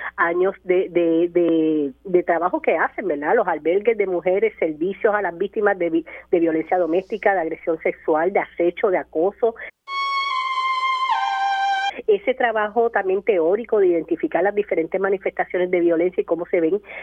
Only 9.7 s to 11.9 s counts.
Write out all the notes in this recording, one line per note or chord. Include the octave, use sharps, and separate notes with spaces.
C#6
C6
G5